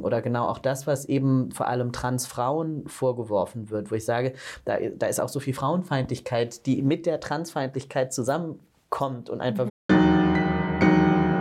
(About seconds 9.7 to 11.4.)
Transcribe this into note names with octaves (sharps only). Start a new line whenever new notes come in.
E1 D#2 D#3 F#3 A6
B6
E1 D#2 D#3 F#3 C#7